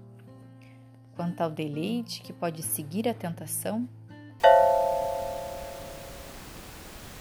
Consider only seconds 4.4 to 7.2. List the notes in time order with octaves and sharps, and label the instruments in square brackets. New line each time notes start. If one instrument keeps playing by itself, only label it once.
[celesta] C5 C#5 E5 F5 A5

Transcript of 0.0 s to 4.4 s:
Quanto ao deleite que pode seguir a tentação,